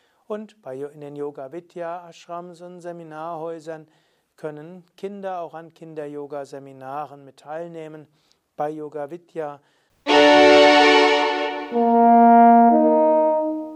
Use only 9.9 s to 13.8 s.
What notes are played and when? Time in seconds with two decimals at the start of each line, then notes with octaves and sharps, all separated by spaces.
10.06 D4 F#4 A4 A#4
11.74 A#3
12.72 D#4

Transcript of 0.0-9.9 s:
Und in den Yoga-Vidya-Ashrams und Seminarhäusern können Kinder auch an Kinder-Yoga-Seminaren mit teilnehmen. Bei Yoga-Vidya